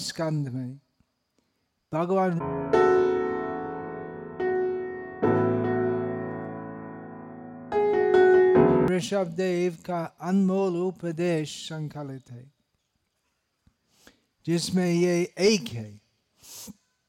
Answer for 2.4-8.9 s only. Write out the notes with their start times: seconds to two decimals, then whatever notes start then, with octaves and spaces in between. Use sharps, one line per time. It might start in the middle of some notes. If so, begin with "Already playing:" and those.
Already playing: F#1 E2 C#3
2.73 F#4 A4
4.40 F#4
5.22 A1 A2 E3 B3 F#4 A4
5.64 F#4
7.72 G#4
7.93 F#4
8.14 F#4
8.34 F#4
8.55 E1 D2 C#3 F#3 B3 G#4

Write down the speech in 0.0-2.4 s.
स्कंद में, भगवान